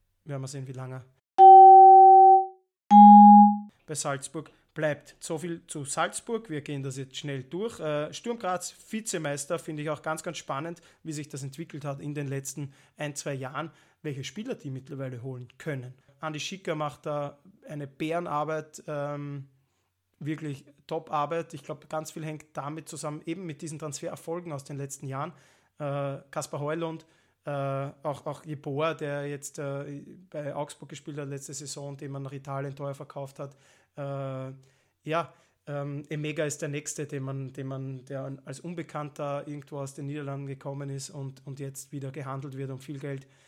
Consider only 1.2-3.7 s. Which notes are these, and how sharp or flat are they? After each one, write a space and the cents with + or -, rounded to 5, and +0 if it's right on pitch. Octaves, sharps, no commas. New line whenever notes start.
F#4 +5 G5 -30
G#3 +0 G#5 -15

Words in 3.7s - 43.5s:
bei Salzburg bleibt. So viel zu Salzburg. Wir gehen das jetzt schnell durch. Äh, Sturm Graz, Vizemeister, finde ich auch ganz, ganz spannend, wie sich das entwickelt hat in den letzten ein, zwei Jahren, welche Spieler die mittlerweile holen können. Andi Schicker macht da eine Bärenarbeit, ähm, wirklich Top-Arbeit. Ich glaube, ganz viel hängt damit zusammen, eben mit diesen Transfererfolgen aus den letzten Jahren. Äh, Kaspar Heulund, äh, auch, auch Jeboa, der jetzt äh, bei Augsburg gespielt hat letzte Saison, den man nach Italien teuer verkauft hat, äh, ja, ähm, Emega ist der nächste, den man, den man, der als Unbekannter irgendwo aus den Niederlanden gekommen ist und, und jetzt wieder gehandelt wird um viel Geld.